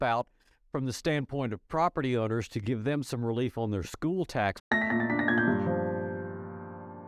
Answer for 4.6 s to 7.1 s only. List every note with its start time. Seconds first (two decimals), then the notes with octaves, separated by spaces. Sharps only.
4.71 A3 A#6
4.81 B6
4.90 A#2 A#6
5.00 A6
5.10 D4 B6
5.19 A#6
5.28 A#2 G#6
5.38 G6
5.48 G2
5.66 F3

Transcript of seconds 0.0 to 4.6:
out from the standpoint of property owners to give them some relief on their school tax